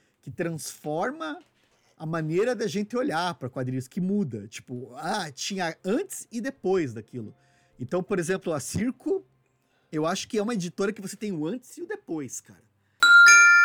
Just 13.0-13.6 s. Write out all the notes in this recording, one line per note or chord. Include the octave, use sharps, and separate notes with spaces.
F6
A6 D7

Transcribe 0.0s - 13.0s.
que transforma a maneira da gente olhar para quadrinhos, que muda. Tipo, ah, tinha antes e depois daquilo. Então, por exemplo, a Circo eu acho que é uma editora que você tem o antes e o depois, cara.